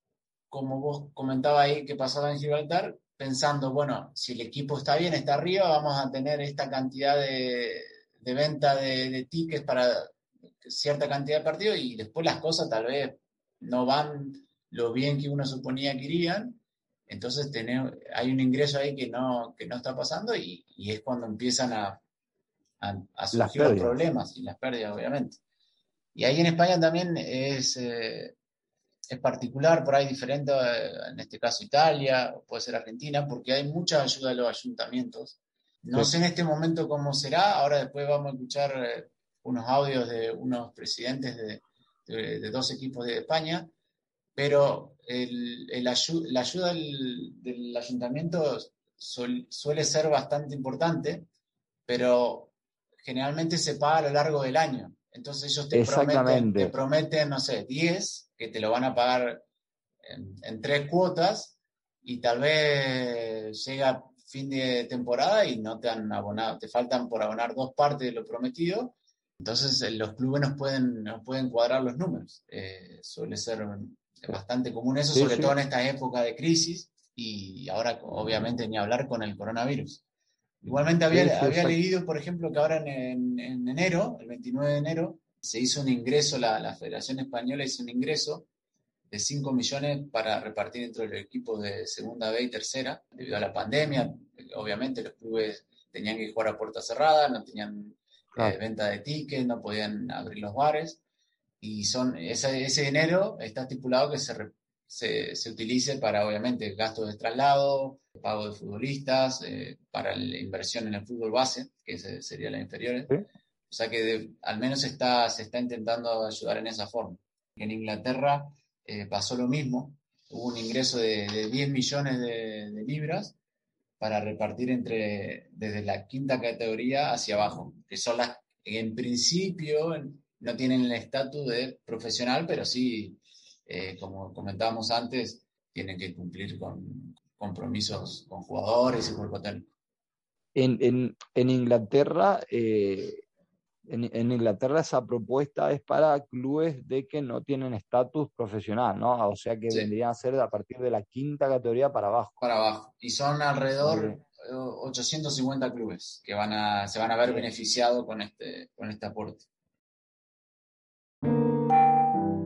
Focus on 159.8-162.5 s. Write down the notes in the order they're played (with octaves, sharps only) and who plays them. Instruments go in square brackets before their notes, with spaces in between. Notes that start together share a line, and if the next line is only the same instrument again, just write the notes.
[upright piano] D3 A#3 B3
[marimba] G5
[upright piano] G2 E3